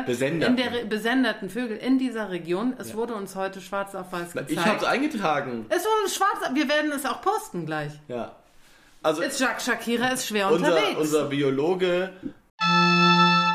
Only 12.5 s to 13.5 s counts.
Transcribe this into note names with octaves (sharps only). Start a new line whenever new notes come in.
F3 A5 E6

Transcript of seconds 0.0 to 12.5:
Besenderten. In der Re- besenderten Vögel in dieser Region. Es wurde uns heute schwarz auf weiß gezeigt. Ich habe es eingetragen. es wurde uns schwarz, wir werden es auch posten gleich. Ja. Also Ist Jacques Shakira ist schwer unser, unterwegs. unser Biologe